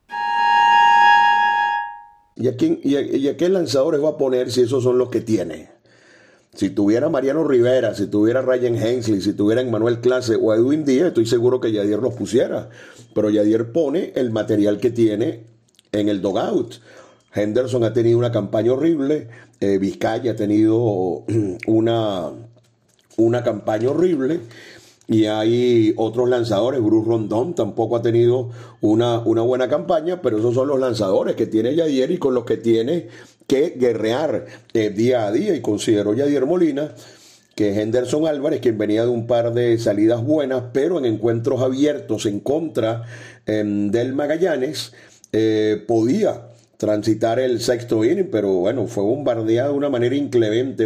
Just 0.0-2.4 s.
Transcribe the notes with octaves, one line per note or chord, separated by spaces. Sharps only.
G#5 A#5